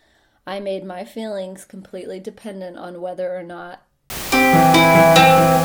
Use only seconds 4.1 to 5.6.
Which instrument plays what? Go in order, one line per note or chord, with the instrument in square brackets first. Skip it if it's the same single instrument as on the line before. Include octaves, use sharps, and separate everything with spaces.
[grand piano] C4 [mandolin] G4
[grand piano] E3
[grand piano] E3 [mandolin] E4
[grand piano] E3
[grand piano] E3 [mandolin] C4
[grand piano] E3